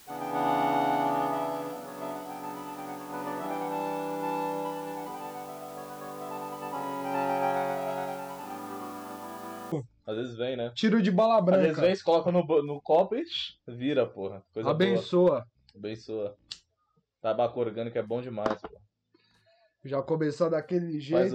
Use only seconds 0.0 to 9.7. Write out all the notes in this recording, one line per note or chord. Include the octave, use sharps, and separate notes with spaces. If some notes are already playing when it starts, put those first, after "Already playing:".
C#3 E3 B3 D4 F#5
G5
F#5
E5
C#3 F#3 B3 D4
C#5
E5
F#5
G5
A5
B5
A5
G5
F#5
C#5
B4
D5
E3 G3 D4 E5
G5
F#5
A5
A5
B5
A5
A5
F#5
D3 G3 B3 B5
G5
A5
F#5
E5
E5
C#5
B4
C#5
E5
A5
A5
B5
A5
C#3 F#3 C#4 B5
G5
A5
G5
G5
F#5
F#5
E5
E5
F#5
G5
A5
B5
A2 G3 B3 D4 A5
G5
G4
F#4
E4
D4
E4
E4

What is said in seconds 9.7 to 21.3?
mano. Às vezes vem, né? Tiro de bala Às vezes branca. vem, coloca no, no copo e vira, porra. Coisa Abençoa. boa. Abençoa. Tabaco orgânico é bom demais, pô. Já começou daquele Faz jeito.